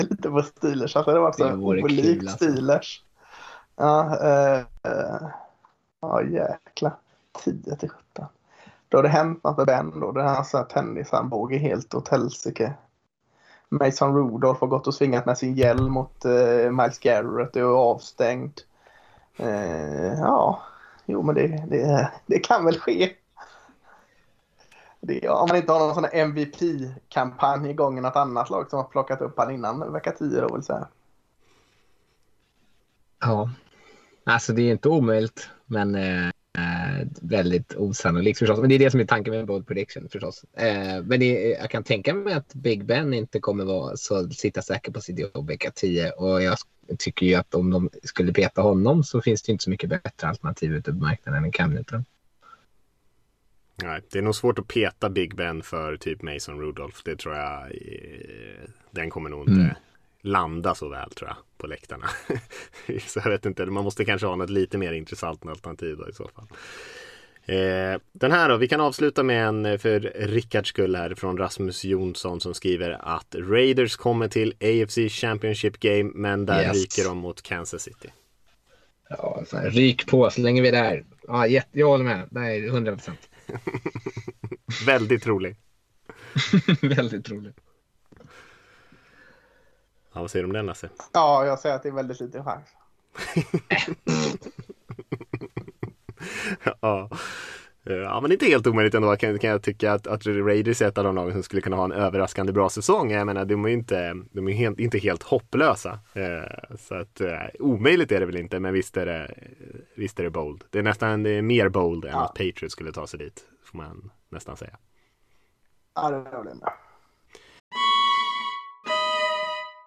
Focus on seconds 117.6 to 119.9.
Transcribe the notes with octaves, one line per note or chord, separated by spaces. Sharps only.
B5 C#6
D#5 B5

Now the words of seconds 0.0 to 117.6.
lite på Steelers, alltså det var så olikt alltså. Steelers. Ja, eh, eh, ja jäklar. 10 till 17. Då har det hänt något med Ben då. Det är hans tennisarmbåge helt åt helsike. Mason Rudolph har gått och svingat med sin hjälm mot eh, Miles Garrett och är avstängd. Eh, ja, jo men det, det, det kan väl ske. Det, om man inte har någon sån MVP-kampanj igång i något annat lag som har plockat upp han innan vecka 10 då vill säga. Ja, Alltså det är inte omöjligt, men eh, väldigt osannolikt förstås. Men det är det som är tanken med bold prediction förstås. Eh, men det, jag kan tänka mig att Big Ben inte kommer vara så sitta säker på sitt jobb vecka 10 och jag tycker ju att om de skulle peta honom så finns det inte så mycket bättre alternativ ute på marknaden än Cam Newton. Nej, det är nog svårt att peta Big Ben för typ Mason Rudolph. Det tror jag. Eh, den kommer nog inte mm landa så väl tror jag på läktarna. så jag vet inte, man måste kanske ha något lite mer intressant alternativ då i så fall. Eh, den här då, vi kan avsluta med en eh, för Rickards skull här från Rasmus Jonsson som skriver att Raiders kommer till AFC Championship Game men där yes. ryker de mot Kansas City. Ja, ryk på så länge vi är där. Ja, jag håller med, det är 100 procent. Väldigt rolig. Väldigt rolig. Ja, vad säger du om den Lasse? Ja, jag säger att det är väldigt liten chans. ja. Ja, men inte helt omöjligt ändå kan, kan jag tycka att, att Raiders är ett av de lagen som skulle kunna ha en överraskande bra säsong. Jag menar, de är ju inte, de är helt, inte helt hopplösa. Eh, så att eh, omöjligt är det väl inte, men visst är det, visst är det bold. Det är nästan det är mer bold än att Patriots skulle ta sig dit, får man nästan säga. Ja, det håller jag med.